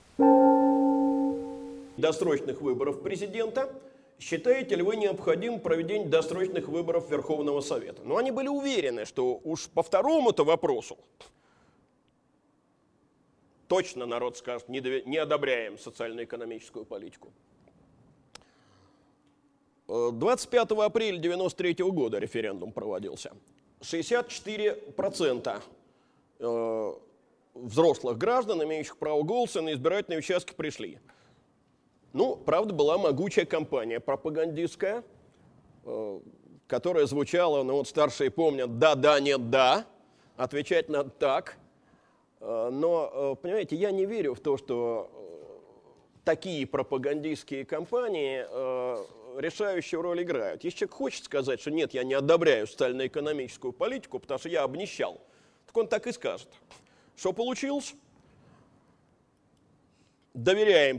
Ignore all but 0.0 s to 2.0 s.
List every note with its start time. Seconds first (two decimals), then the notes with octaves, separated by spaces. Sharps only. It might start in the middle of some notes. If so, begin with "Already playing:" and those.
0.19 C#4 A#4 C5 G5 A5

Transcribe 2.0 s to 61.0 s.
досрочных выборов президента? Считаете ли вы необходимым проведение досрочных выборов Верховного Совета? Но они были уверены, что уж по второму-то вопросу точно народ скажет, не, не одобряем социально-экономическую политику. 25 э, апреля 1993 года референдум проводился. 64% взрослых граждан, имеющих право голоса, на избирательные участки пришли. Ну, правда, была могучая кампания пропагандистская, э, которая звучала, ну вот старшие помнят, да-да, нет, да, отвечать надо так. Э, но, э, понимаете, я не верю в то, что такие пропагандистские кампании решающую роль играют. Если человек хочет сказать, что нет, я не одобряю социально-экономическую политику, потому что я обнищал, так он так и скажет. Что получилось? Доверяем